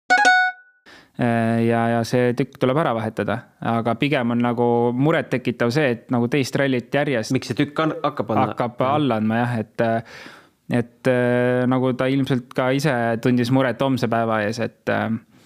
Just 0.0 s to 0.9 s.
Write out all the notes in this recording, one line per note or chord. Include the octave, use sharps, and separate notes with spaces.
F#5
G#5
F#5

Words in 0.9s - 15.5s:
ja, ja see tükk tuleb ära vahetada, aga pigem on nagu murettekitav see, et nagu teist rallit järjest. miks see tükk hakkab alla? hakkab alla andma jah, et, et äh, nagu ta ilmselt ka ise tundis muret homse päeva ees, et äh,